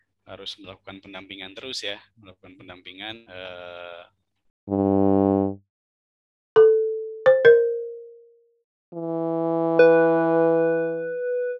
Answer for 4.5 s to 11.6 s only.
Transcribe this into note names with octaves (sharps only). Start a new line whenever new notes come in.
G2
A4
C5
A#4
E3
B4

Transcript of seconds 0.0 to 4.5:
harus melakukan pendampingan terus ya melakukan pendampingan eh,